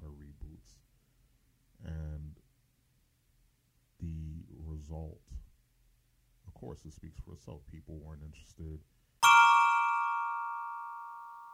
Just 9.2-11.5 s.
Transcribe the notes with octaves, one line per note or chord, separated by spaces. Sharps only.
A#5 C#6 D6 F6 D7 E7